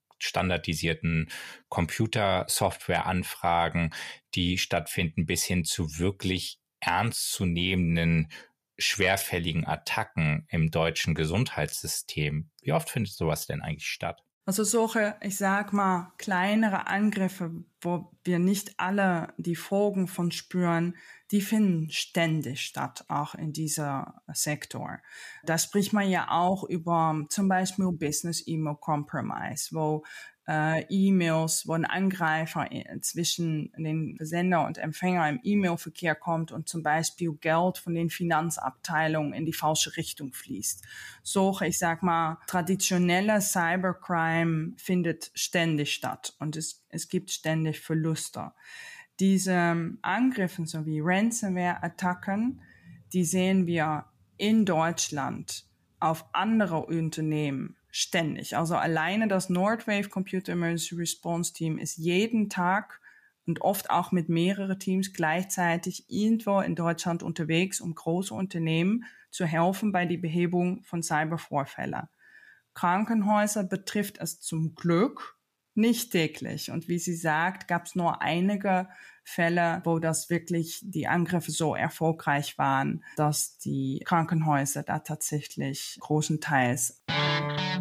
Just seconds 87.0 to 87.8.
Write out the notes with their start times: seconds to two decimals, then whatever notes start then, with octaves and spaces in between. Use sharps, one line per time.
87.10 D3 E3
87.19 F#3
87.28 E3
87.58 F#3